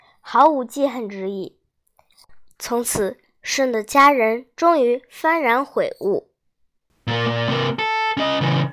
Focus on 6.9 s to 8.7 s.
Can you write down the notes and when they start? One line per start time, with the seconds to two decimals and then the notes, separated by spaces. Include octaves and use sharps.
7.07 A#2 A#3
7.26 A#2
7.48 C3 A#3
7.79 A4
8.17 C#4 D#5
8.41 C#3 E3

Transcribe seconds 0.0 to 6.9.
毫无记恨之意。从此，舜的家人终于幡然悔悟，